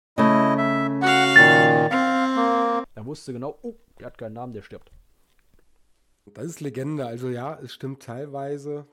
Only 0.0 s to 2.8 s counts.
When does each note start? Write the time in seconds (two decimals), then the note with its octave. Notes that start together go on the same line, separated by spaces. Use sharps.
0.18 C#3 A3 E4 D#5
0.58 E5
1.02 F#4 F5 F#5
1.36 A#2 D#3 A6
1.91 C4 F5
2.36 A#3